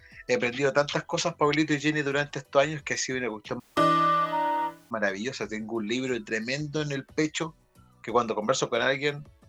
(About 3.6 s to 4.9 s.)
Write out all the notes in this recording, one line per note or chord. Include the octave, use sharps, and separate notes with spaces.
E3 D4 D#5 D6
A#5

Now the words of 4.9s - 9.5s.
maravillosa. Tengo un libro tremendo en el pecho que cuando converso con alguien